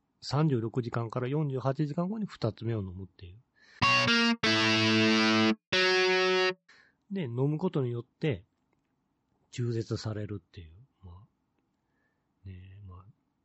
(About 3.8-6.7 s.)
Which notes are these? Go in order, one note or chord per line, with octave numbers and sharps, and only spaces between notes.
B2 C#5
A#3
A3 E4
F#3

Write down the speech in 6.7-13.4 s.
で、飲むことによって、中絶されるっていう。まあ、ねまあ、